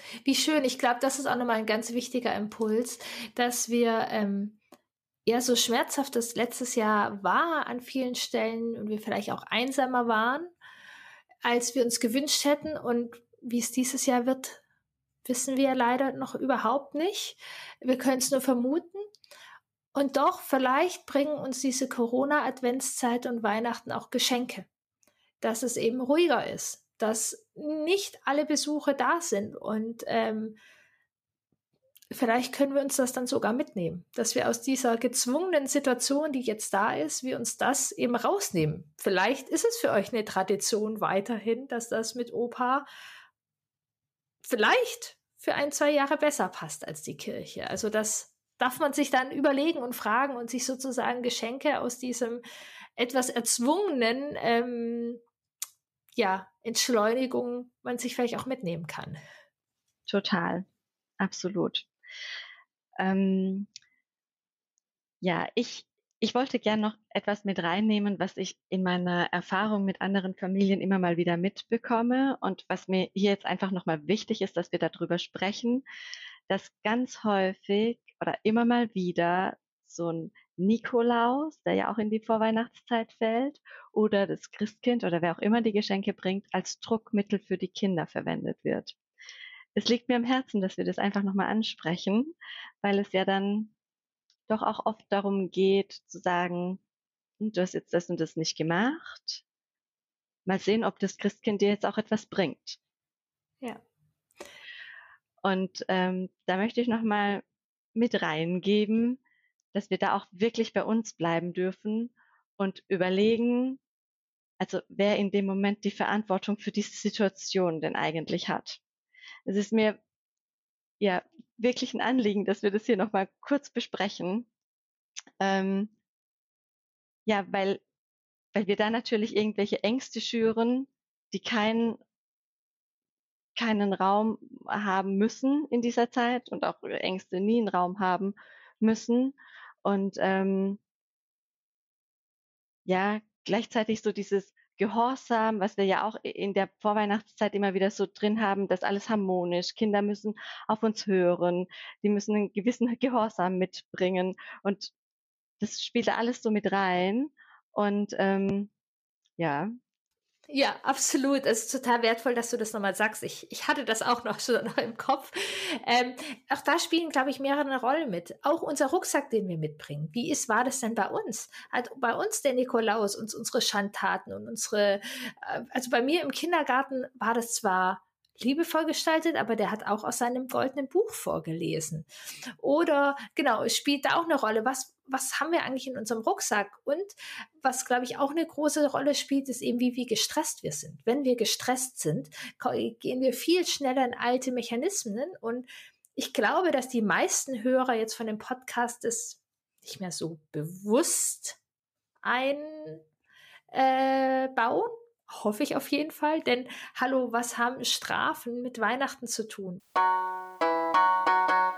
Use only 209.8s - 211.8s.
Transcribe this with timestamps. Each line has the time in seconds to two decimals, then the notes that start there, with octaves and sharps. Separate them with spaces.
209.96 F#3 F#4
210.61 E3 E4
210.94 F#3 F#4
211.26 F#3 F#4
211.48 F#3 F#4